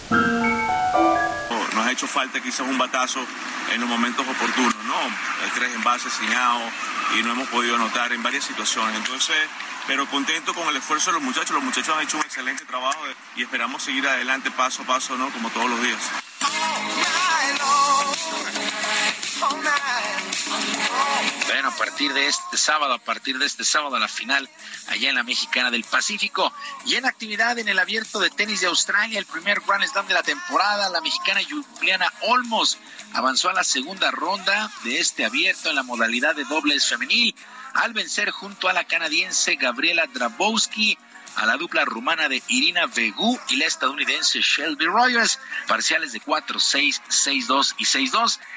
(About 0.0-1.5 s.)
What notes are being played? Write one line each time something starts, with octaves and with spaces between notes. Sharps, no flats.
A#3 E6 F6 G6
A5 C#7
F#5
E4 D5 F5 F#5 B5 D6
G#6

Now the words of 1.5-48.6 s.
nos ha hecho falta quizás un batazo en los momentos oportunos, ¿no? Tres envases sin y no hemos podido anotar en varias situaciones. Entonces, pero contento con el esfuerzo de los muchachos. Los muchachos han hecho un excelente trabajo y esperamos seguir adelante paso a paso, ¿no? Como todos los días. Bueno, a partir de este sábado, a partir de este sábado, la final allá en la Mexicana del Pacífico. Y en actividad en el abierto de tenis de Australia, el primer Grand Slam de la temporada, la mexicana Juliana Olmos avanzó a la segunda ronda de este abierto en la modalidad de dobles femenil al vencer junto a la canadiense Gabriela Drabowski a la dupla rumana de Irina Vegu y la estadounidense Shelby Rogers, parciales de 4-6, 6-2 y 6-2,